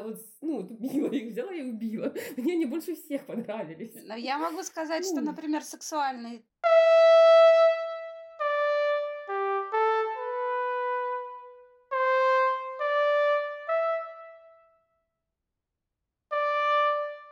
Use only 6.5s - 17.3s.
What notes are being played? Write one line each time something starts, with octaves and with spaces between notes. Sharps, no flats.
E5
D5
G4
A4
B4
C5
D5
E5
D5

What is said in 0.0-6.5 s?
вот, ну, убила, их взяла и убила. Мне они больше всех понравились. Но я могу сказать, что, Ну. например, сексуальные